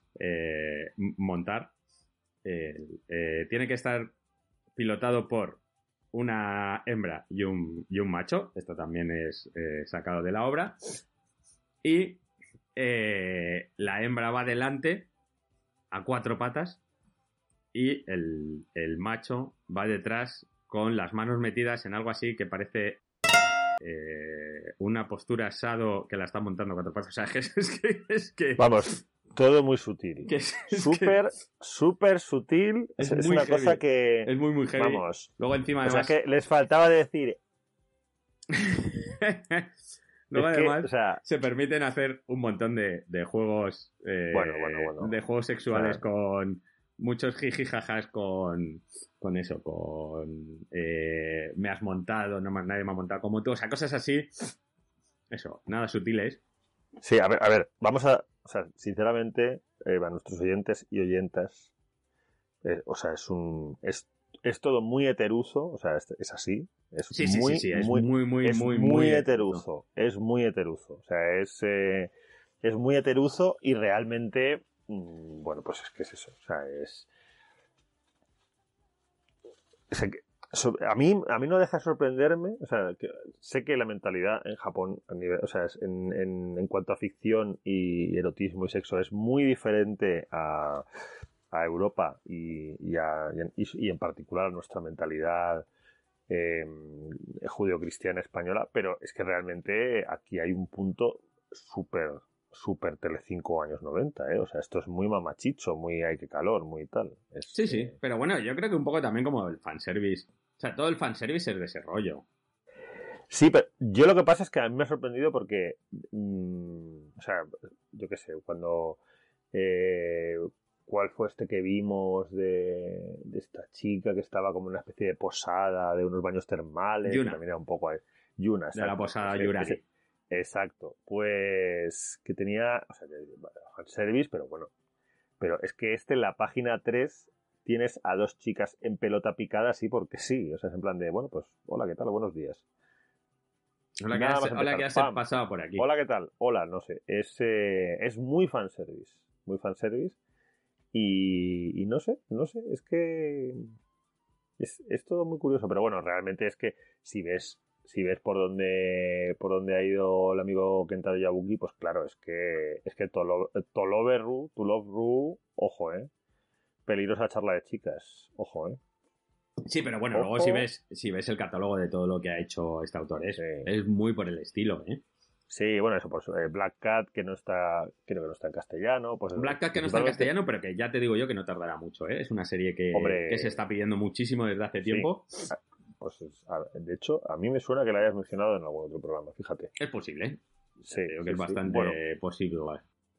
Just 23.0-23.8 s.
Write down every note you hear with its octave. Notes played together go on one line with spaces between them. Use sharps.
E5 F5 A#5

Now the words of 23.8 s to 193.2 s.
eh, una postura asado que la está montando cuatro patas. O sea, es, es que... Es que, Vamos, todo muy sutil. Súper, súper sutil. Es una heavy. cosa que, es muy, muy heavy. vamos, Luego encima o sea, además... que les faltaba decir, Luego es que, además o sea, se permiten hacer un montón de, de juegos eh, Bueno, bueno, bueno. de juegos sexuales O sea, con muchos jijijajas con con eso con eh, me has montado no nadie me ha montado como tú o sea cosas así eso nada sutiles. Sí, a ver, a ver, vamos a, o sea, sinceramente, eh, a nuestros oyentes y oyentas, eh, o sea, es un, es, es todo muy heteruzo, o sea, es, es así, es sí muy, sí, sí es muy, muy muy es muy muy, muy heteruzo, es muy heteruzo, o sea, es, eh, es muy heteruzo y realmente, mm, bueno, pues es que es eso, o sea, es, que- a mí, a mí no deja de sorprenderme, o sea, sé que la mentalidad en Japón, o sea, en, en, cuanto a ficción y erotismo y sexo, es muy diferente a, a Europa y, y, en, particular a nuestra mentalidad eh, judio-cristiana española, pero es que realmente aquí hay un punto súper, súper Telecinco años 90, ¿eh? O sea, esto es muy mamachicho, muy hay que calor, muy tal. Es, sí sí eh, pero bueno yo creo que un poco también como el fanservice o sea todo el fanservice es de ese rollo Sí, pero yo lo que pasa es que a mí me ha sorprendido porque, mm, o sea, yo qué sé, cuando, eh, ¿cuál fue este que vimos de, de esta chica que estaba como en una especie de posada de unos baños termales? Yuna. que También era un poco, Yuna, de la posada ese- Exacto, pues que tenía, o sea, fanservice, pero bueno, pero es que este en la página 3 tienes a dos chicas en pelota picada así porque sí, o sea, es en plan de, bueno, pues hola, ¿qué tal? Buenos días. hola que Nada has, más hola, que has pasado por aquí Hola, ¿qué tal? Hola, no sé. Es, eh, es muy fanservice. Muy fanservice. Y, y no sé, no sé. Es que. Es, es todo muy curioso. Pero bueno, realmente es que si ves. Si ves por dónde por dónde ha ido el amigo Kentaro Yabuki, pues claro, es que es que Tolo- Toloveru, To Love Ru, ojo, eh. Peligrosa charla de chicas, ojo, eh. Sí, pero bueno, Ojo. luego si ves, si ves el catálogo de todo lo que ha hecho este autor, es, Sí. es muy por el estilo, ¿eh? Sí, bueno, eso, pues eh, Black Cat, que no está, creo que no está en castellano, pues Black Cat que no está en castellano, pero que ya te digo yo que no tardará mucho, ¿eh? Es una serie que, Hombre. que se está pidiendo muchísimo desde hace tiempo. Pues, es- a- de hecho, a mí me suena que la hayas mencionado en algún otro programa, fíjate. Es posible, ¿eh? Sí, Creo que es sí. bastante Bueno, posible.